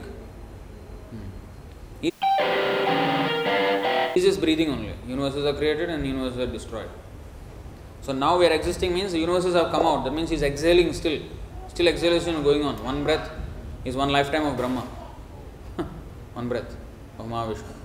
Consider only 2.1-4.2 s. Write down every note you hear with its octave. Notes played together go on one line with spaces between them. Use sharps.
G5
G4 B4 C5 D5
D3 E3 C#4 G4 B4 G5
A#4
D4 B4 F5
B4 E5 G5